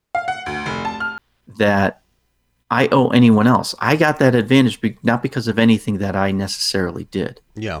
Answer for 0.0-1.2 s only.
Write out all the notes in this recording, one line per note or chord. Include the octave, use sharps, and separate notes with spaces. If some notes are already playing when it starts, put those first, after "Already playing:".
F5
F#5
D2
F1
A5
F6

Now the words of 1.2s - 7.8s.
that i owe anyone else i got that advantage be- not because of anything that i necessarily did Yeah.